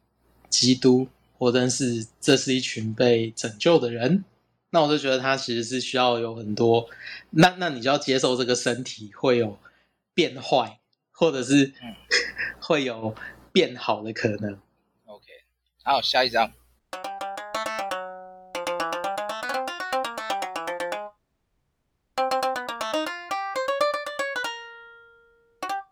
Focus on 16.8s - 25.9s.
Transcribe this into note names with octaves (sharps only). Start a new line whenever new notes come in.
F#3
G3
G3
G#3
A3
A3
G3
F#3
F3
F3
E3
F3
G3
G#3
A3
B3
C#4
C4
F4
F#4
C4
A#3
A3
G3
F#3
E3
F3
F3
G#3
C4
C4
C4
B3
A#3
A3
D#4
F4
G4
C5
C#5
D5
D5
D5
C#5
B4
A#4
F#4
G4